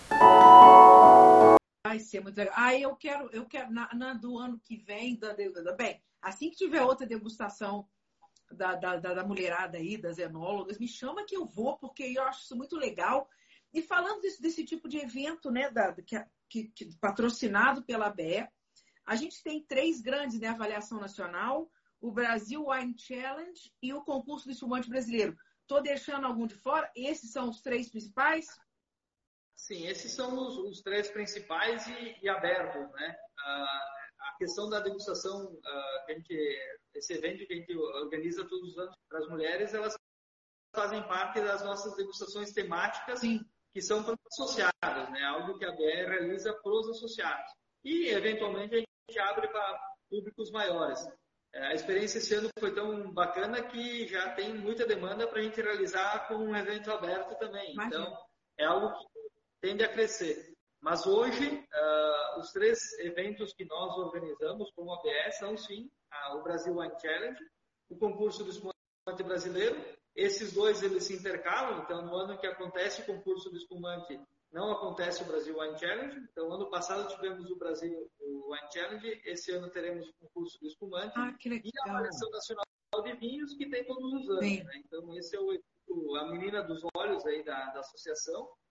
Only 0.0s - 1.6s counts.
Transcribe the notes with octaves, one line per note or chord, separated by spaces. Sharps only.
A5
A2 F#3 B3 B5
B5
A2 F#3 B3 C#6
A2 E3 B3
A2 E3 C#6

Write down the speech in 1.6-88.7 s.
Vai ser muito legal. Ah, eu quero, eu quero, na, na do ano que vem, da, da, bem, assim que tiver outra degustação da, da, da, mulherada aí, das enólogas, me chama que eu vou, porque eu acho isso muito legal. E falando desse, desse tipo de evento, né, da, que, que, que patrocinado pela BE, a gente tem três grandes né, avaliação nacional, o Brasil Wine Challenge e o concurso do espumante brasileiro. Estou deixando algum de fora? Esses são os três principais? Sim, esses são os, os três principais e, e abertos, né? a questão da degustação, uh, que a gente, esse evento que a gente organiza todos os anos para as mulheres, elas fazem parte das nossas degustações temáticas Sim. que são para os associados, né? Algo que a BR realiza para os associados. E, eventualmente, a gente abre para públicos maiores. É, a experiência esse ano foi tão bacana que já tem muita demanda para a gente realizar com um evento aberto também. Imagina. Então, é algo que tende a crescer. Mas hoje, uh, os três eventos que nós organizamos como ABS são, sim, uh, o Brasil Wine Challenge, o concurso do espumante brasileiro. Esses dois, eles se intercalam. Então, no ano que acontece o concurso do espumante, não acontece o Brasil Wine Challenge. Então, ano passado tivemos o Brasil Wine Challenge, esse ano teremos o concurso do espumante ah, e a avaliação nacional de vinhos que tem todos os anos. Né? Então, esse é o, a menina dos olhos aí da, da associação.